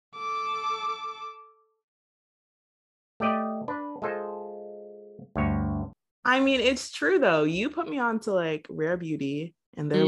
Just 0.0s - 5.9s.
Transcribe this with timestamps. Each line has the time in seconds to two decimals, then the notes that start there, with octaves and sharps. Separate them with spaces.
0.15 A4 D6
3.20 A3 G4 D5 D#5 G5
3.68 D4 B4
4.02 G#3 F4 A4 C5
5.36 D2 G2 C#5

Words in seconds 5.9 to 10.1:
I mean, it's true though. You put me on to like Rare Beauty and their Mm.